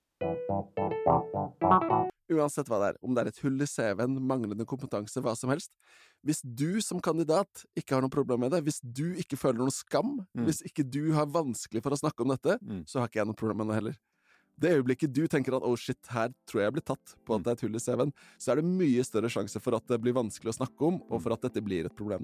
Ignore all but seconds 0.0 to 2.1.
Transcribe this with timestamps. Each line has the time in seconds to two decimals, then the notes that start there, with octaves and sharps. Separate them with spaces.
0.21 F#2 E3 B4
0.49 G2 E3
0.77 G2 E3 A4
0.91 A4
1.06 E2 C3 E3
1.34 G2 D3
1.61 F#2 E3 E4
1.71 F#3
1.81 E4
1.90 A2 E3 F#4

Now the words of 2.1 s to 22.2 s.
Uansett hva det er, om det er et hull i CV-en, manglende kompetanse, hva som helst. Hvis du som kandidat ikke har noe problem med det, hvis du ikke føler noe skam, Mm. hvis ikke du har vanskelig for å snakke om dette, Mm. så har ikke jeg noe problem med det heller. Det øyeblikket du tenker at oh shit, her tror jeg jeg blir tatt på at Mm. det er et hull i CV-en, så er det mye større sjanse for at det blir vanskelig å snakke om, og for at dette blir et problem.